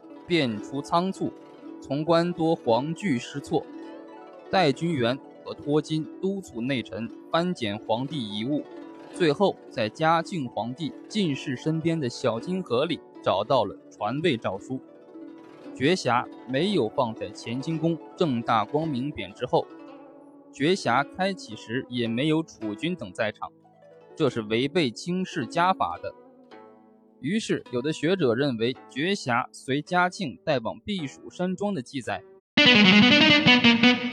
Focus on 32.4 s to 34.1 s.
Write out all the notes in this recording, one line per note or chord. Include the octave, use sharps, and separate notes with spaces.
D4
B3
G#3
F#3
G#3
B3
D4
D#4
D4
B3
A#3
B3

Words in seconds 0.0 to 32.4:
便出仓促，从官多黄惧失措。戴君元和托金督促内臣翻检皇帝遗物，最后在嘉靖皇帝进士身边的小金盒里找到了传位诏书。绝匣没有放在乾清宫正大光明匾之后，绝匣开启时也没有储君等在场，这是违背清室家法的。于是，有的学者认为绝匣随嘉庆带往避暑山庄的记载